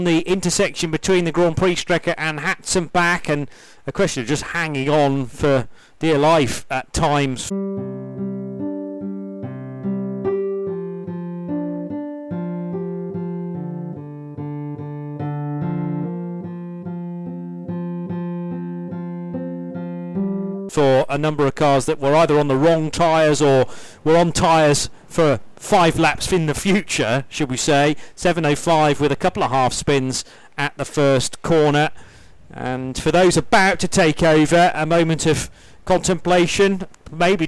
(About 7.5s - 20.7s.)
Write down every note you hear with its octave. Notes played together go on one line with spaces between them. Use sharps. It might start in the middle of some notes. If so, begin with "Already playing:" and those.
Already playing: G3
C3
G3
D4
G3
C3
G3
G4
F3
F3
D4
D4
F3
G4
F3
D3
D3
D3
D3
D3
F3
A#3
F3
F3
C4
F3
F3
C4
F3
C4
F3
G3